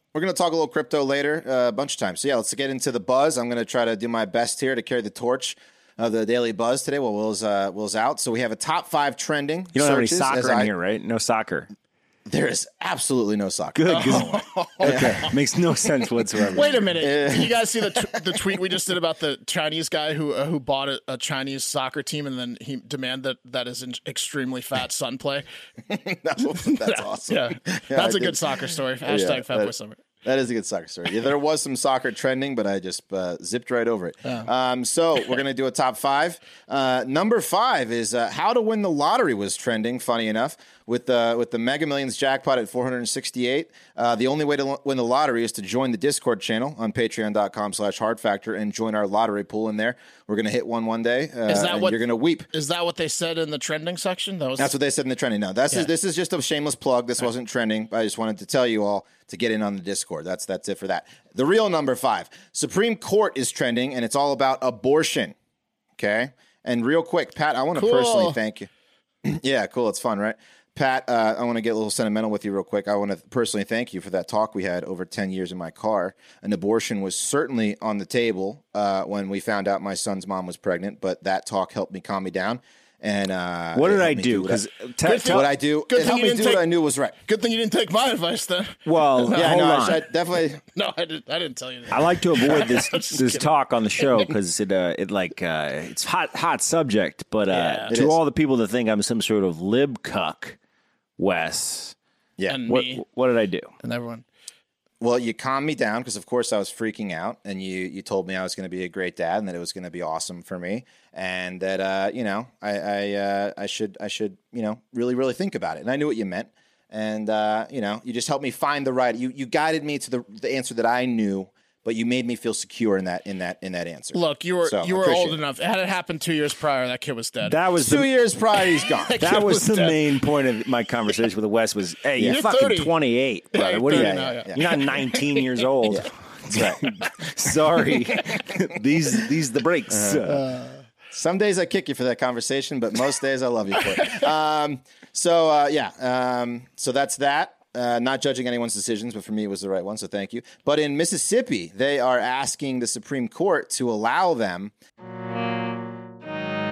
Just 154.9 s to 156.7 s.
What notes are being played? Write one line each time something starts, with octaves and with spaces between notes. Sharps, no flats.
A#2 F#3
A#3
G#2 D#3 F#3 D#4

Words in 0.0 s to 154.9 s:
We're gonna talk a little crypto later, uh, a bunch of times. So yeah, let's get into the buzz. I'm gonna try to do my best here to carry the torch of the daily buzz today. While Will's uh, Will's out, so we have a top five trending. You don't have any soccer in I- here, right? No soccer. There is absolutely no soccer. Good. 'cause- okay. Makes no sense whatsoever. Wait a minute! Did you guys see the t- the tweet we just did about the Chinese guy who uh, who bought a, a Chinese soccer team and then he demanded that, that his in- extremely fat son play? No, that's awesome. Yeah, Yeah, that's I a did. good soccer story. Yeah, Hashtag Fatboy that- Summer. That is a good soccer story. Yeah, there was some soccer trending, but I just uh, zipped right over it. Um, so we're gonna do a top five. Uh, number five is uh, how to win the lottery was trending. Funny enough, with the with the Mega Millions jackpot at 468. Uh, the only way to win the lottery is to join the Discord channel on Patreon.com/slash Hard Factor and join our lottery pool in there. We're gonna hit one one day. Uh, Is that what- you're gonna weep? Is that what they said in the trending section? That was That's what they said in the trending. No, this Yeah. is this is just a shameless plug. This wasn't trending. I just wanted to tell you all to get in on the Discord. That's that's it for that. The real number five, Supreme Court is trending, and it's all about abortion. Okay, and real quick, Pat, I want to Cool. personally thank you. yeah, cool. It's fun, right? Pat, uh, I want to get a little sentimental with you real quick. I want to personally thank you for that talk we had over 10 years in my car. An abortion was certainly on the table uh, when we found out my son's mom was pregnant, but that talk helped me calm me down. And uh, What did I do? what I- Because Good thing- what I do. Good it helped me didn't do what I knew was right. good thing you didn't take my advice then. well, Yeah, hold no, I, on. sh- I definitely. No, I didn't. I didn't tell you that. I like to avoid this this kidding. talk on the show because it uh, it like uh, it's hot hot subject. But uh, Yeah. To is. all the people that think I'm some sort of lib cuck, Wes. Yeah. and What me what did I do? and everyone. Well, you calmed me down because, of course, I was freaking out, and you you told me I was going to be a great dad and that it was going to be awesome for me, and that uh, you know I I, uh, I should I should you know really really think about it, and I knew what you meant, and uh, you know you just helped me find the right you you guided me to the the answer that I knew, but you made me feel secure in that in that in that answer. Look, you were So, you were old it. enough. Had it happened two years prior, that kid was dead. That was Two the years prior, he's gone. that was was the dead. main point of my conversation with the West. was, hey, you're, You're fucking 30. 28, brother. you're what are you? now, yeah. You're not 19 years old. Sorry, these these the breaks. Some days I kick you for that conversation, but most days I love you for it. Um, so uh, yeah, um, so that's that. Uh, not judging anyone's decisions, but for me it was the right one. So thank you. But in Mississippi, they are asking the Supreme Court to allow them